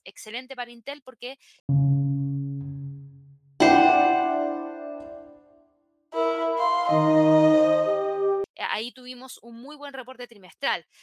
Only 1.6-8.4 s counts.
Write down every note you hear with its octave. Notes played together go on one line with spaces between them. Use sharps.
C#3
D4 E4 C5 F#5 G5
E4 A#4
F5 C6
D#3 D#5
C5
G4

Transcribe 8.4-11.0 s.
ahí tuvimos un muy buen reporte trimestral.